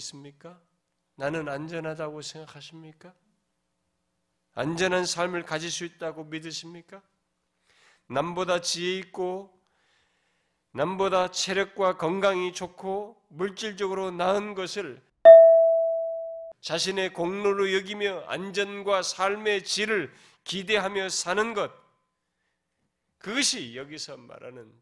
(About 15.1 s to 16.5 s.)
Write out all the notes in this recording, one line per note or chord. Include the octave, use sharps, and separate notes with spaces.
E5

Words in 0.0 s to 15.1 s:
있습니까? 나는 안전하다고 생각하십니까? 안전한 삶을 가질 수 있다고 믿으십니까? 남보다 지혜 있고 남보다 체력과 건강이 좋고 물질적으로 나은 것을